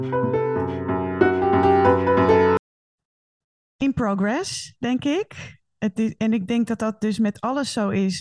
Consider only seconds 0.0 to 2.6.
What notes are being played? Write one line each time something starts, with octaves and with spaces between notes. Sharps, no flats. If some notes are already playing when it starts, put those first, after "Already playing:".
Already playing: C3
B4
C3
A4
F#2
F#2
F#2 F#4
G4
F#2
G4
F#2 B4
B4
F#2
A4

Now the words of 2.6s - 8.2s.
in progress, denk ik. Het is, en ik denk dat dat dus met alles zo is.